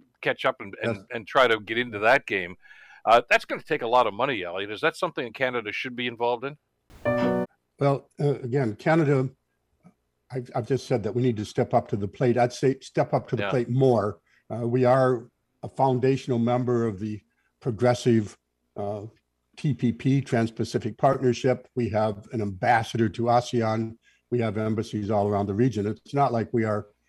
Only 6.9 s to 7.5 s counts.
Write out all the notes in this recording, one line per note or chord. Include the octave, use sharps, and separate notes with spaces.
B2 D5
F#3 B3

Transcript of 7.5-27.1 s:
Well, uh, again, Canada, I've, I've, just said that we need to step up to the plate. I'd say step up to the yeah. plate more. Uh, we are a foundational member of the progressive uh, TPP, Trans Pacific Partnership. We have an ambassador to ASEAN. We have embassies all around the region. It's not like we are